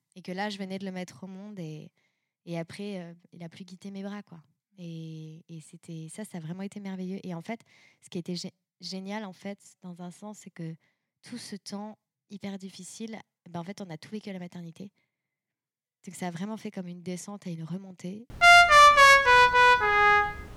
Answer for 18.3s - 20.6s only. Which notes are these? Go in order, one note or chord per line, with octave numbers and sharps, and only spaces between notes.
F5
D5
C#5
B4
B4
G#4